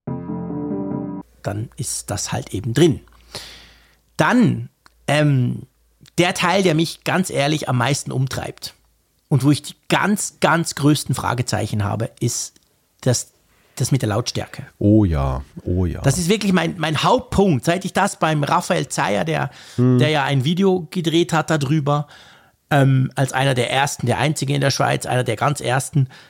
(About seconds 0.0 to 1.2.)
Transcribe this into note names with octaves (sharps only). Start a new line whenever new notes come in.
F2
F1
D3
G3
F2